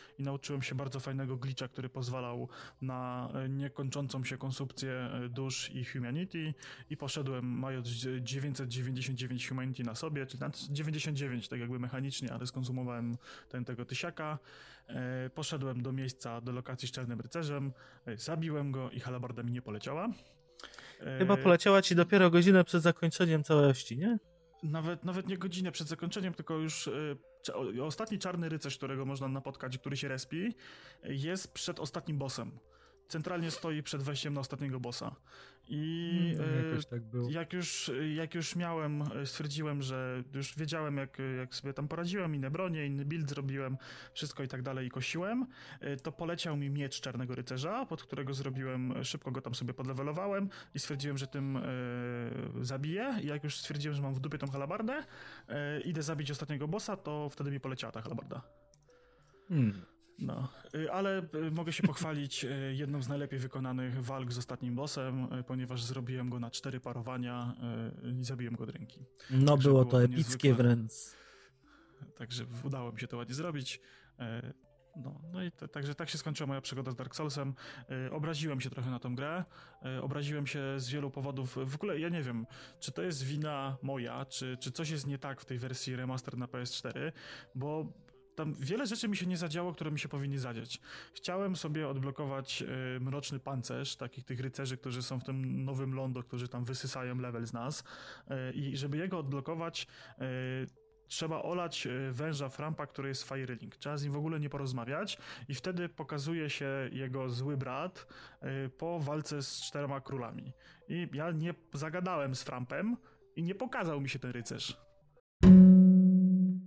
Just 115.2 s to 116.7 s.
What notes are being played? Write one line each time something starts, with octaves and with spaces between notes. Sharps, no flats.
F3 F#3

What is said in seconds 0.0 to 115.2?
i nauczyłem się bardzo fajnego glitcha, który pozwalał na niekończącą się konsumpcję dusz i humanity i poszedłem mając 999 humanity na sobie, czy 99 tak jakby mechanicznie, ale skonsumowałem ten tego tysiaka. E, poszedłem do miejsca, do lokacji z Czarnym Rycerzem, e, zabiłem go i halabarda mi nie poleciała. E, Chyba poleciała ci dopiero godzinę przed zakończeniem całości, nie? Nawet, nawet nie godzinę przed zakończeniem, tylko już ostatni czarny rycerz, którego można napotkać, który się respi, jest przed ostatnim bossem centralnie stoi przed wejściem na ostatniego bossa. I hmm, tak jak, już, jak już miałem, e, stwierdziłem, że już wiedziałem, jak, jak sobie tam poradziłem, inne bronie, inny build zrobiłem, wszystko i tak dalej i kosiłem, e, to poleciał mi miecz Czarnego Rycerza, pod którego zrobiłem, szybko go tam sobie podlewelowałem i stwierdziłem, że tym e, zabiję. I jak już stwierdziłem, że mam w dupie tą halabardę, e, idę zabić ostatniego bossa, to wtedy mi poleciała ta halabarda. Hmm. No, y, ale y, mogę się pochwalić y, jedną z najlepiej wykonanych walk z ostatnim bossem, ponieważ zrobiłem go na cztery parowania i zabiłem go od ręki. No, Także było to epickie wręcz. Także udało mi się to ładnie zrobić. No, no i także tak się skończyła moja przygoda z Dark Soulsem. obraziłem się trochę na tą grę. obraziłem się z wielu powodów. W ogóle ja nie wiem, czy to jest wina moja, czy, czy coś jest nie tak w tej wersji remaster na PS4, bo tam wiele rzeczy mi się nie zadziało, które mi się powinny zadziać. Chciałem sobie odblokować y, mroczny pancerz, takich tych rycerzy, którzy są w tym nowym londo, którzy tam wysysają level z nas y, i żeby jego odblokować y, trzeba olać węża Frampa, który jest Firelink. Trzeba z nim w ogóle nie porozmawiać i wtedy pokazuje się jego zły brat po walce z czterema królami. I ja nie zagadałem z Frampem i nie pokazał mi się ten rycerz.